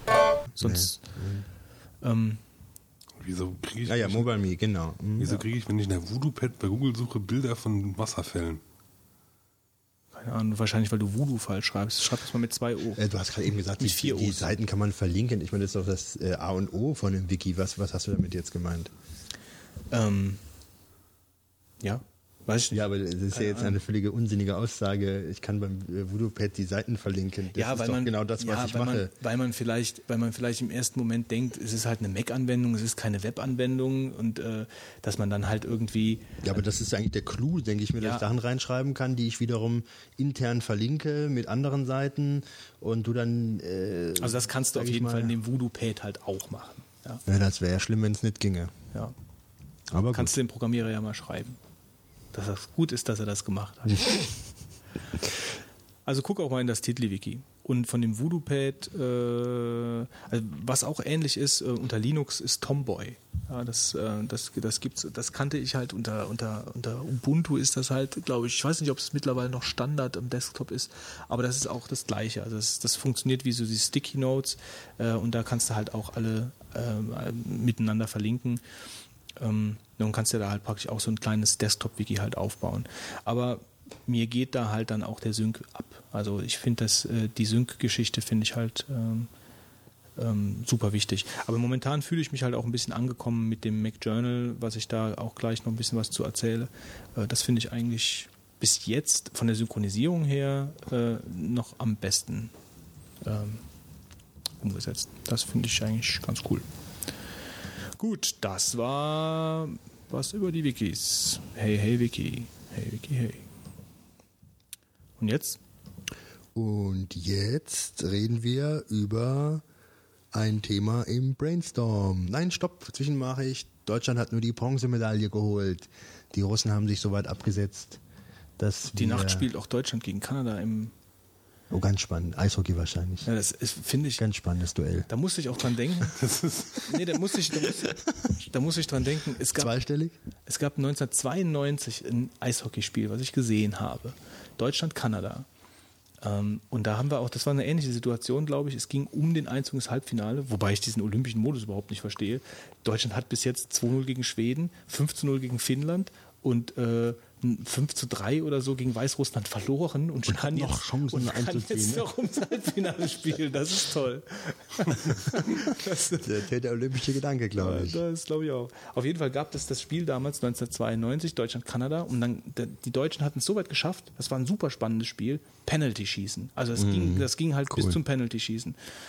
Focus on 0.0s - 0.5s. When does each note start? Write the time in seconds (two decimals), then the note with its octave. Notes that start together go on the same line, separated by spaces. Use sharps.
0.08 A3
0.11 F4
0.14 D4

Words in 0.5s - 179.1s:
Sonst. Ähm, Wieso kriege ich. Ah ja, Mobile Me, genau. Hm. wieso kriege ich, wenn ich in der Voodoo-Pad bei Google suche, Bilder von Wasserfällen? keine Ahnung, wahrscheinlich, weil du Voodoo falsch schreibst. Schreib das mal mit zwei O. Äh, Du hast gerade eben gesagt, die, Mit vier die. Seiten kann man verlinken. Ich meine, das ist doch das äh, A und O von dem Wiki. Was, was hast du damit jetzt gemeint? Ähm, ja, weiß ich nicht. Ja, aber das ist ja jetzt eine völlige unsinnige Aussage. Ich kann beim äh, Voodoo-Pad die Seiten verlinken. Das ja, ist weil man, genau das, was ja, ich weil mache. Man, weil man vielleicht, weil man vielleicht im ersten Moment denkt, es ist halt eine Mac-Anwendung, es ist keine Web-Anwendung und äh, dass man dann halt irgendwie Ja, aber das ist eigentlich der Clou, denke ich mir, dass Ja. ich Sachen reinschreiben kann, die ich wiederum intern verlinke mit anderen Seiten und du dann. Äh, Also das kannst du auf jeden mal- Fall in dem Voodoo-Pad halt auch machen. Ja, Ja, das wäre ja schlimm, wenn es nicht ginge. ja. Aber Kannst gut. du dem Programmierer ja mal schreiben. Dass das gut ist, dass er das gemacht hat. also guck auch mal in das Titli-Wiki. Und von dem Voodoo-Pad, äh, also was auch ähnlich ist, äh, unter Linux ist Tomboy. Ja, das, äh, das, das gibt's, das kannte ich halt unter, unter, unter Ubuntu ist das halt, glaube ich, ich weiß nicht, ob es mittlerweile noch Standard am Desktop ist, aber das ist auch das Gleiche. Also das, das funktioniert wie so die Sticky Notes äh, und da kannst du halt auch alle äh, miteinander verlinken. Ähm, dann kannst du da halt praktisch auch so ein kleines Desktop-Wiki halt aufbauen. Aber mir geht da halt dann auch der Sync ab. Also ich finde das, äh, die Sync-Geschichte finde ich halt ähm, ähm, super wichtig. Aber momentan fühle ich mich halt auch ein bisschen angekommen mit dem Mac Journal, was ich da auch gleich noch ein bisschen was zu erzähle. Äh, das finde ich eigentlich bis jetzt von der Synchronisierung her äh, noch am besten ähm, umgesetzt. Das finde ich eigentlich ganz cool. Gut, das war was über die Wikis. Hey, hey, Wiki. Hey, Wiki, hey. Und jetzt? Und jetzt reden wir über ein Thema im Brainstorm. Nein, stopp, Zwischennachricht. Deutschland hat nur die Bronzemedaille geholt. Die Russen haben sich so weit abgesetzt, dass Die Nacht spielt auch Deutschland gegen Kanada im. Oh, ganz spannend. Eishockey wahrscheinlich. Ja, das ist, finde ich. Ganz spannendes Duell. Da musste ich auch dran denken. nee, da musste ich, da musste, da musste ich dran denken. Es gab, Zweistellig? es gab 1992 ein Eishockeyspiel, was ich gesehen habe. Deutschland-Kanada. Ähm, und da haben wir auch, das war eine ähnliche Situation, glaube ich. Es ging um den Einzug ins Halbfinale, wobei ich diesen olympischen Modus überhaupt nicht verstehe. Deutschland hat bis jetzt 2-0 gegen Schweden, 5-0 gegen Finnland und äh, 5 zu 3 oder so gegen Weißrussland verloren und, hat kann noch jetzt, Chancen, und kann jetzt ne? noch ums Halbfinale spielen. Das ist toll. das, Der, der, der olympische Gedanke, glaube ich. das glaube ich auch. Auf jeden Fall gab es das Spiel damals 1992, Deutschland-Kanada, und dann die Deutschen hatten es so weit geschafft, das war ein super spannendes Spiel, Penalty-Schießen. Also es ging, das ging halt bis zum Penalty-Schießen.